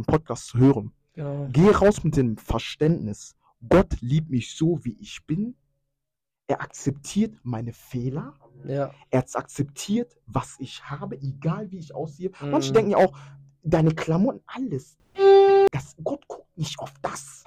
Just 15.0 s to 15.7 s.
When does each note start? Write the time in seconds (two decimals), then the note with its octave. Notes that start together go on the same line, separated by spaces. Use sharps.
15.16 G4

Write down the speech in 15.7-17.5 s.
Das, Gott guckt nicht auf das.